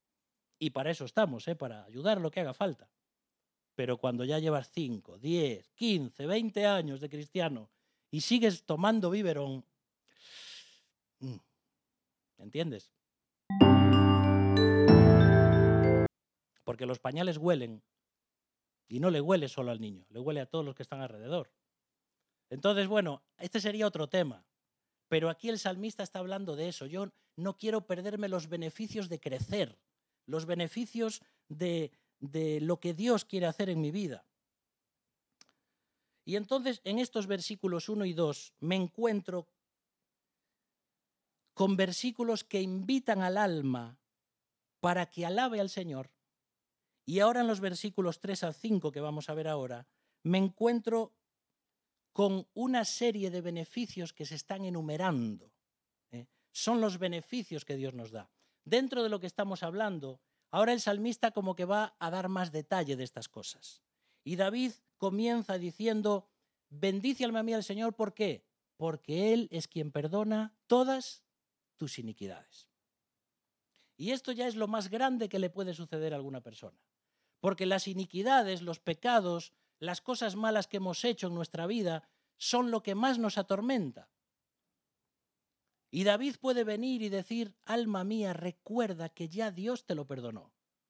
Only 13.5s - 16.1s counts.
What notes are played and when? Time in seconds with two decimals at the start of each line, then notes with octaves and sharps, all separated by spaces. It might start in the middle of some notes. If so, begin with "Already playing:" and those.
Already playing: G3
13.61 G2 C3 D4
13.93 D4
14.24 D5
14.57 A4
14.88 E2 A2 E5
15.20 G4
15.53 G4
15.84 C5